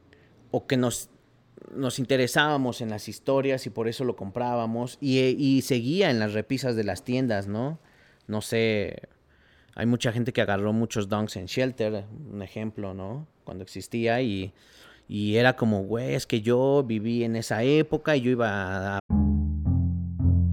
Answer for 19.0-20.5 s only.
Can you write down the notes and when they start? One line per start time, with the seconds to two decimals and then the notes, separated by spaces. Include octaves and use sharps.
19.10 D#2 D3 G#3
19.65 F2 C3
20.19 F2 C3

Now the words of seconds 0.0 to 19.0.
o que nos, nos interesábamos en las historias y por eso lo comprábamos y, y, seguía en las repisas de las tiendas, ¿no? No sé, hay mucha gente que agarró muchos dunks en Shelter, un ejemplo, ¿no? Cuando existía y y era como, güey, es que yo viví en esa época y yo iba a